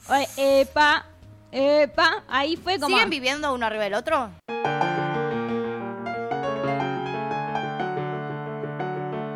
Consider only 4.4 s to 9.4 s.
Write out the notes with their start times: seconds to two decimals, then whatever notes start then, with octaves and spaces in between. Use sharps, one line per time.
4.48 A#3 G#5
4.65 D3 G5
4.81 F3 G5
4.98 D3
5.14 A#3
5.31 A#2
5.48 A#3
5.64 A#2
5.81 G3
5.98 A#2
6.06 F5
6.14 A#3
6.31 C#3 F#5
6.43 C#5
6.47 A3
6.56 C#5
6.64 C#3 F5
6.80 F#3 G5
6.97 C#3
7.06 G#5
7.14 A3
7.31 D3 G#5
7.47 A3
7.55 G5
7.63 D3
7.80 F#3 F#5
7.97 D3
8.13 A3
8.30 D3
8.46 A3
8.63 D3
8.79 F#3 F#5
8.96 D3
9.12 A3